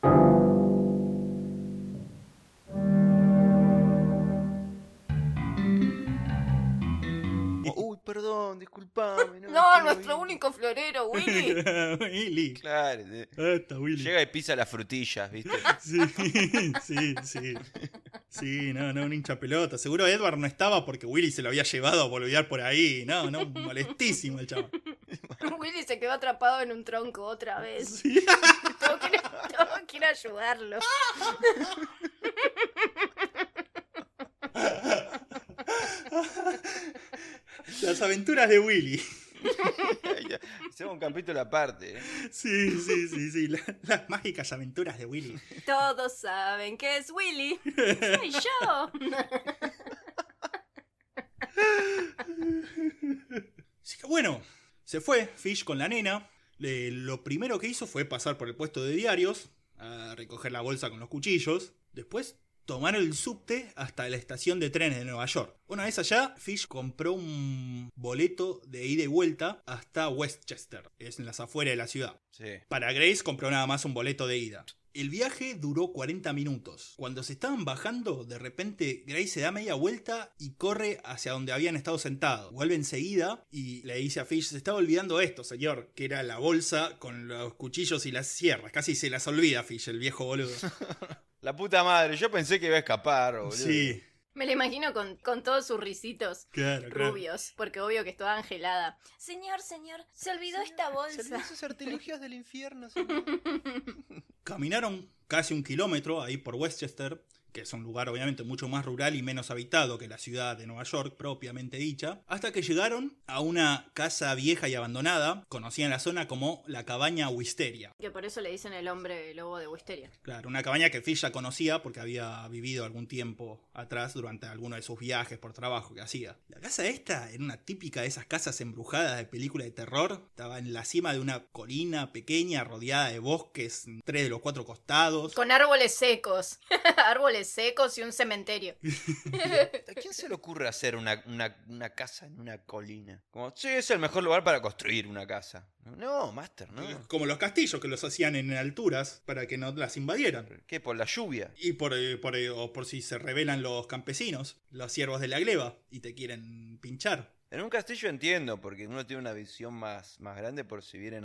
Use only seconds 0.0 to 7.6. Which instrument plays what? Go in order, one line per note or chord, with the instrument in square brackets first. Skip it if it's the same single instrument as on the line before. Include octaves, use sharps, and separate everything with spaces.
[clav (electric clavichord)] G1 G2 E3 F3 G#4
[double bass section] G1 D#2 G3
[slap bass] D2
A1
G3
C4
B1
C#2
C2
E2
E3
F#2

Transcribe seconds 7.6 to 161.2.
Como, Uy, perdón, disculpame. No, nuestro ir". único florero, Willy. Willy. Claro. Ah, está Willy. Llega y pisa las frutillas, ¿viste? Sí, sí, sí. Sí, no, no, un hincha pelota. Seguro Edward no estaba porque Willy se lo había llevado a boludear por ahí. No, no, molestísimo el chaval. Willy se quedó atrapado en un tronco otra vez. Sí. Tengo que, ir- tengo que ir a ayudarlo. Las aventuras de Willy. Hacemos un capítulo aparte. ¿eh? Sí, sí, sí, sí. la- las mágicas aventuras de Willy. Todos saben que es Willy. Soy yo. Así que bueno, se fue Fish con la nena. Le- lo primero que hizo fue pasar por el puesto de diarios, a recoger la bolsa con los cuchillos. Después tomar el subte hasta la estación de trenes de Nueva York. Una vez allá, Fish compró un boleto de ida y vuelta hasta Westchester, es en las afueras de la ciudad. Sí. Para Grace compró nada más un boleto de ida. El viaje duró 40 minutos. Cuando se estaban bajando, de repente Grace se da media vuelta y corre hacia donde habían estado sentados. Vuelve enseguida y le dice a Fish, se estaba olvidando esto, señor, que era la bolsa con los cuchillos y las sierras. Casi se las olvida Fish, el viejo boludo. La puta madre, yo pensé que iba a escapar, boludo. Sí, Me lo imagino con, con todos sus risitos claro, claro. rubios, porque obvio que estaba angelada. Señor, señor, se olvidó esta Se olvidó bolsa. esos artilugios del infierno, señor. Caminaron casi un kilómetro ahí por Westchester, que es un lugar obviamente mucho más rural y menos habitado que la ciudad de Nueva York propiamente dicha, hasta que llegaron a una casa vieja y abandonada, conocida en la zona como la cabaña Wisteria. Que por eso le dicen el hombre lobo de Wisteria. Claro, una cabaña que Fish ya conocía porque había vivido algún tiempo atrás durante alguno de sus viajes por trabajo que hacía. La casa esta era una típica de esas casas embrujadas de película de terror. Estaba en la cima de una colina pequeña rodeada de bosques en tres de los cuatro costados. Con árboles secos. árboles secos y un cementerio. ¿A quién se le ocurre hacer una, una- una casa en una colina? Como, sí, es el mejor lugar para construir una casa. No, Master, no. Como los castillos que los hacían en alturas para que no las invadieran. ¿Qué? ¿Por la lluvia? Y por, eh, por, eh, o por si se rebelan los campesinos, los siervos de la gleba, y te quieren pinchar. En un castillo entiendo, porque uno tiene una visión más, más grande por si vienen